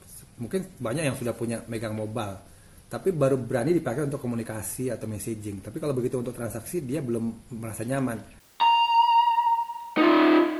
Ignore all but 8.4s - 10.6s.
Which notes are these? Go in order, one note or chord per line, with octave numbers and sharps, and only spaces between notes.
A#5
D#4 F4